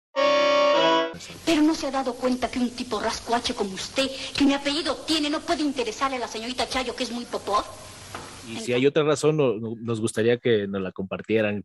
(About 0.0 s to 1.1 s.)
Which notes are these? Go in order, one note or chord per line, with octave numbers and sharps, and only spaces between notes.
C#4 D5 A#5
C#4 E4 B4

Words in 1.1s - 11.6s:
Así. Pero no se ha dado cuenta que un tipo rascuache como usted, que mi apellido tiene, no puede interesarle a la señorita Chayo, que es muy popó. Y si hay otra razón, no, no, nos gustaría que nos la compartieran.